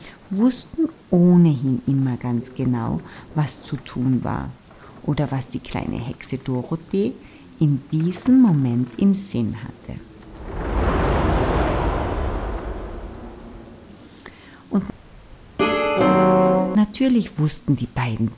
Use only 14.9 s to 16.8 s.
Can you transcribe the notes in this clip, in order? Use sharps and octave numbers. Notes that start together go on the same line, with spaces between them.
D4 G#4 A4
D#2 F#3 C4